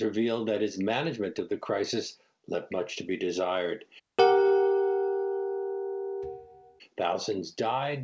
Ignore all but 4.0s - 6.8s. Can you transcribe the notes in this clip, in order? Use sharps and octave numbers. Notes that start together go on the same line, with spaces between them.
G4 A#4 F#5